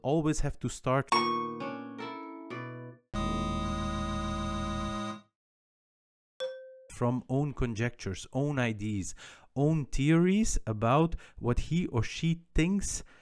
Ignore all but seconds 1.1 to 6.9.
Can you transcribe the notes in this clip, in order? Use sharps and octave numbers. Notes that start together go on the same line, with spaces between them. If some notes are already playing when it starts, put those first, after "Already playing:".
A#2 D#3 B3 C#6
C#4 D4 C#5
E4 A4 A#4
B2 D5
D#1 A2 G#3 D#6
C5